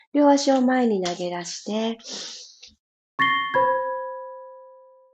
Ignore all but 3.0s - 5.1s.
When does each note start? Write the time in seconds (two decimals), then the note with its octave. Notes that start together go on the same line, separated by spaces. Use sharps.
3.19 C#6 A6 A#6 C7 G7
3.54 C5 B5 G#6